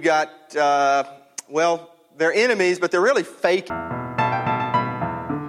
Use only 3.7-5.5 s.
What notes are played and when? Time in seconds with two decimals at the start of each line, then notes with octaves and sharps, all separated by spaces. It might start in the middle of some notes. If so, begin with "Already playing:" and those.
Already playing: E2
3.91 B2
4.18 B2 A5
4.32 G5
4.46 B2 A5
4.60 A5
4.74 B2 B5
5.01 E2
5.29 D3